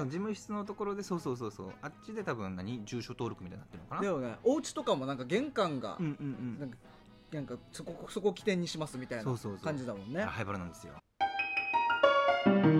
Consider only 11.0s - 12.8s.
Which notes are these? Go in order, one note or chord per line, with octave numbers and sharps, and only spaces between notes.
G5
D#7
D#7
A#5
F6
C#5
F5
G3
D#3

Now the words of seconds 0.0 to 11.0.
事務室のところでそうそうそうそう。あっちで多分何？住所登録みたいになってるのかな？だよね。お家とかもなんか玄関が、うんうんうん。なんかなんかそこそこ起点にしますみたいな感じだもんね。あハイバルなんですよ。